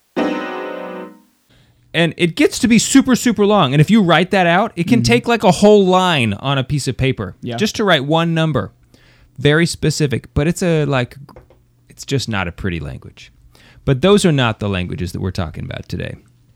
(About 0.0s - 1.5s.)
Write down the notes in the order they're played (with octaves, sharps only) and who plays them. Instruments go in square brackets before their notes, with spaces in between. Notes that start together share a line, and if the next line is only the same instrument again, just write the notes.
[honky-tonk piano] F#3 G#3 B3 C4 D4 D#4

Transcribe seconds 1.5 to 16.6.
And it gets to be super super long. And if you write that out, it can take like a whole line on a piece of paper Yeah. just to write one number. Very specific, but it's a like it's just not a pretty language. But those are not the languages that we're talking about today.